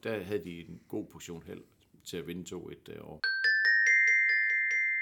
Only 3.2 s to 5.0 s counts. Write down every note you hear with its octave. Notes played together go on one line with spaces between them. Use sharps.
G6
A6
A#6
C7
C7
A6
C7
C7